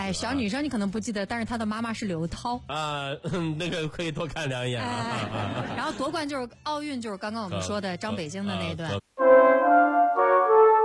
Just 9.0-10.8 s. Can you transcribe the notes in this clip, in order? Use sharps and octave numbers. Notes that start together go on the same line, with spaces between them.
C4 C#4 E4 C5
D4 F5
F#4 A#4 C#5 C#6 D6
A4